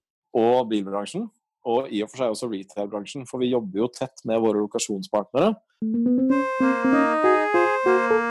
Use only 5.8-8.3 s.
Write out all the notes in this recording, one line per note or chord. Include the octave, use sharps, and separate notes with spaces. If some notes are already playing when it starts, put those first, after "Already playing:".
A3
A#3
B3
C4
C#4 C5
A#3 C4
C4
C#4 D#4
F#4 G#4
F4 C5
A#3 F#4
A4